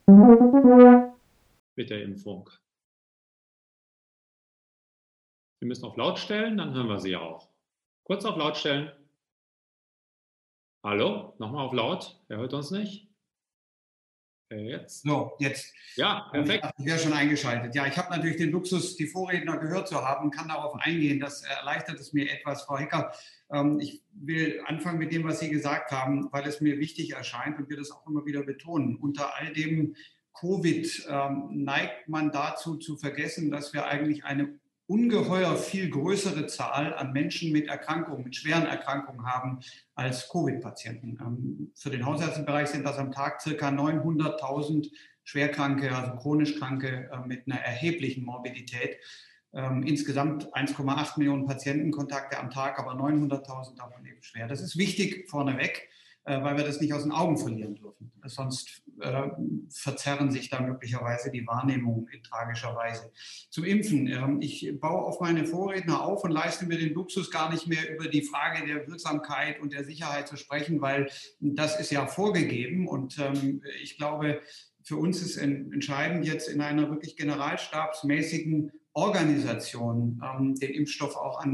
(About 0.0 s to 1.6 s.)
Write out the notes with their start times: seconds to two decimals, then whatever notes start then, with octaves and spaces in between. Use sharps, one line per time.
0.08 G3
0.17 G#3
0.23 B3
0.29 A#3
0.40 B3
0.53 C#4
0.64 B3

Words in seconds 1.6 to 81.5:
mit der Impfung? Wir müssen auf laut stellen, dann hören wir Sie auch. Kurz auf laut stellen. Hallo, nochmal auf laut. Er hört uns nicht. Äh, jetzt. So, jetzt. Ja, perfekt. Ich wäre schon eingeschaltet. Ja, ich habe natürlich den Luxus, die Vorredner gehört zu haben, kann darauf eingehen. Das erleichtert es mir etwas, Frau Hecker. Ähm, ich will anfangen mit dem, was Sie gesagt haben, weil es mir wichtig erscheint und wir das auch immer wieder betonen. Unter all dem Covid ähm, neigt man dazu zu vergessen, dass wir eigentlich eine ungeheuer viel größere Zahl an Menschen mit Erkrankungen, mit schweren Erkrankungen haben als Covid-Patienten. Ähm, für den Hausärztenbereich sind das am Tag circa 900.000 Schwerkranke, also chronisch Kranke äh, mit einer erheblichen Morbidität. Ähm, insgesamt 1,8 Millionen Patientenkontakte am Tag, aber 900.000 davon eben schwer. Das ist wichtig vorneweg. Äh, weil wir das nicht aus den Augen verlieren dürfen. Sonst äh, verzerren sich da möglicherweise die Wahrnehmung in tragischer Weise. Zum Impfen. Ähm, ich baue auf meine Vorredner auf und leiste mir den Luxus, gar nicht mehr über die Frage der Wirksamkeit und der Sicherheit zu sprechen, weil das ist ja vorgegeben. Und ähm, ich glaube, für uns ist entscheidend, jetzt in einer wirklich generalstabsmäßigen Organisation ähm, den Impfstoff auch an